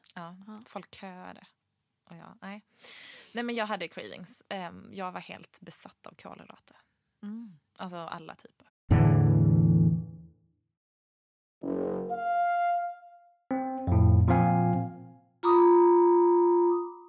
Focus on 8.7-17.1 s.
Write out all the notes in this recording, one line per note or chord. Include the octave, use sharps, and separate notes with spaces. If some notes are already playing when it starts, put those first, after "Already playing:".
E2 A2 D3 E3
F#1
F5
C4
F2 A2
A#2 F3 C4 F5 G#5
F4 A#5 B5 D6 D#6